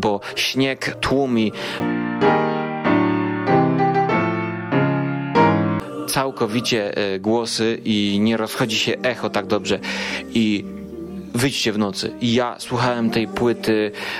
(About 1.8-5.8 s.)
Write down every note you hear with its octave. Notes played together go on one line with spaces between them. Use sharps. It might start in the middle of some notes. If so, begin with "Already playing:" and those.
Already playing: A#2 F3 A#3 D4
D#3 G3 A#3 D#4 G#4
A2 F#3 A3 D4
C3 E3 G#3 C4 G4
G4
G4
A2 F3 A3 A4
C#3 F3 G#3
G#2 E3 G#3 C#4 A#4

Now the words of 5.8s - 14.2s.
całkowicie e, głosy i nie rozchodzi się echo tak dobrze. I wyjdźcie w nocy. Ja słuchałem tej płyty.